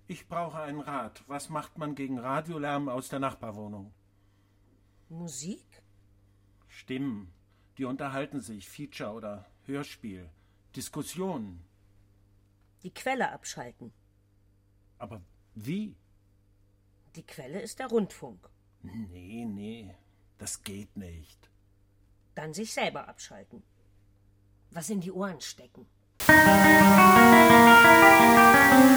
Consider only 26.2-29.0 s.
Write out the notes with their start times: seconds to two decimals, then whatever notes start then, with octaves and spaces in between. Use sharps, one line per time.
26.29 D#4
26.46 G3
26.64 D#4
26.81 G3
26.98 F#4
27.16 A#3
27.32 E4
27.50 A#3
27.67 A#4
27.84 E4
28.02 G4
28.20 A#3
28.37 G4
28.54 C#4
28.72 C4